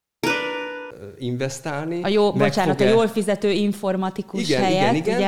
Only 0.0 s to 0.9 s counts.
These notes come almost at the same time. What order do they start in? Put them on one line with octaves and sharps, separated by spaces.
A#4 B4 D4